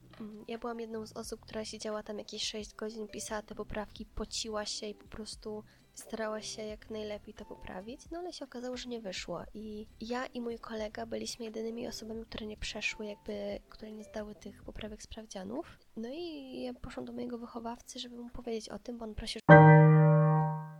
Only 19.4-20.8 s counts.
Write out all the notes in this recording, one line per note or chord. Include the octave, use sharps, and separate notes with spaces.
D#3 D5 G6 B6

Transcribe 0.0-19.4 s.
Mm, ja byłam jedną z osób, która siedziała tam jakieś 6 godzin, pisała te poprawki, pociła się i po prostu starała się jak najlepiej to poprawić, no ale się okazało, że nie wyszło. I ja i mój kolega byliśmy jedynymi osobami, które nie przeszły, jakby, które nie zdały tych poprawek sprawdzianów. No i ja poszłam do mojego wychowawcy, żeby mu powiedzieć o tym, bo on prosił,